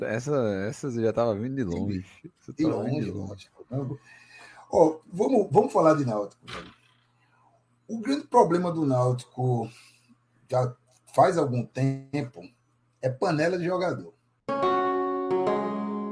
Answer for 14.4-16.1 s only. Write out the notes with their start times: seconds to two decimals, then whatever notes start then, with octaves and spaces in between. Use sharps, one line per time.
14.49 C#4
14.62 F#4
15.31 F#3
15.47 G#3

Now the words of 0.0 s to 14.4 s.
essa, essa já estava vindo de longe. De longe, de longe. Ó, vamos, vamos falar de Náutico. O grande problema do Náutico já faz algum tempo é panela de jogador,